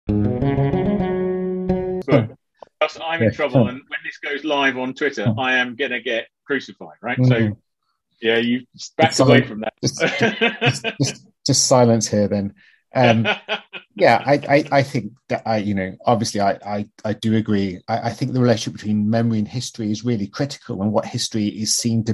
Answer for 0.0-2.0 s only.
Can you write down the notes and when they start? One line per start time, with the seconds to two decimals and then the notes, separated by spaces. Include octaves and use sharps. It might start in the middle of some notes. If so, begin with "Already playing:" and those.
0.09 G#2
0.24 B2
0.42 C#3
0.57 C#3
0.73 F#3
0.85 G#3
1.00 F#3
1.69 F#3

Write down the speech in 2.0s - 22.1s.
book. Else I'm in trouble, and when this goes live on Twitter, I am gonna get crucified. Right, so. Mm-hmm. Yeah, you back away from that. Just, just, just, just silence here, then. Um, yeah, I, I, I, think that I, you know, obviously I, I, I do agree. I, I, think the relationship between memory and history is really critical, and what history is seen to